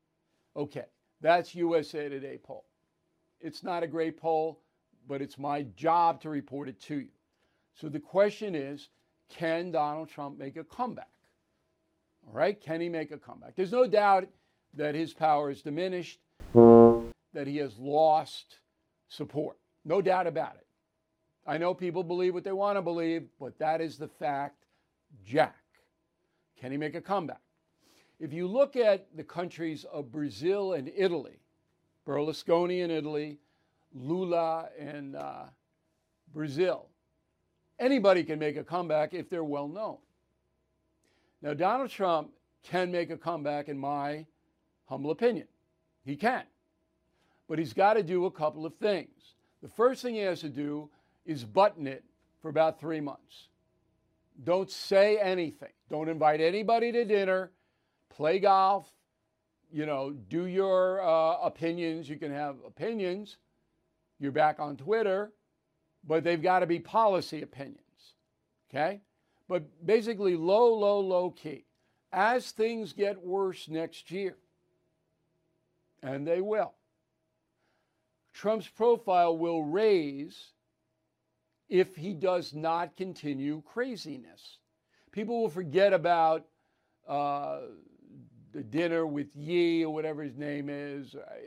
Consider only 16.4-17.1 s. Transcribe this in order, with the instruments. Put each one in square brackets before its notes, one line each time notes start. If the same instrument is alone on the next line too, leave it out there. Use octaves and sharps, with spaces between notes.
[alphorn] A#2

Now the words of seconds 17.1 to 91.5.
that he has lost support. No doubt about it. I know people believe what they want to believe, but that is the fact, Jack. Can he make a comeback? If you look at the countries of Brazil and Italy, Berlusconi in Italy, Lula in uh, Brazil, anybody can make a comeback if they're well known. Now, Donald Trump can make a comeback, in my humble opinion. He can. But he's got to do a couple of things. The first thing he has to do is button it for about three months. Don't say anything. Don't invite anybody to dinner play golf, you know, do your uh, opinions. You can have opinions. You're back on Twitter, but they've got to be policy opinions. Okay? But basically, low, low, low key. As things get worse next year, and they will, Trump's profile will raise if he does not continue craziness. People will forget about uh, the dinner with Ye or whatever his name is.